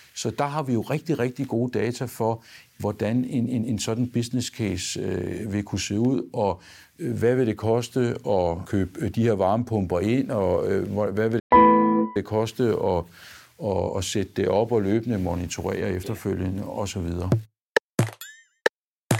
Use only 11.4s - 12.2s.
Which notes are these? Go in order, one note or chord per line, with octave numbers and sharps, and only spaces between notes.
A2 E3 B3 B5